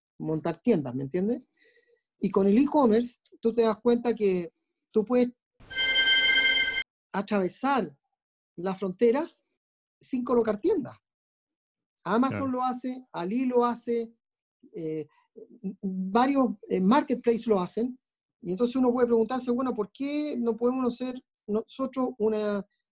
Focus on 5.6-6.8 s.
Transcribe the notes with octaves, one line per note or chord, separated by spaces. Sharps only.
G6 C7